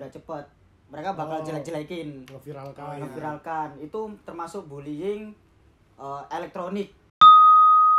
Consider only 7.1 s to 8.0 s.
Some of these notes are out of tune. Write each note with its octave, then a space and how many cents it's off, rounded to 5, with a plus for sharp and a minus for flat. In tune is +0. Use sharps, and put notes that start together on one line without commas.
D#6 +10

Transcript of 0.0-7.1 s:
udah cepet. Mereka bakal Oh. jelek-jelekin. Ngeviralkan. Oh, iya. memviralkan itu termasuk bullying eh, elektronik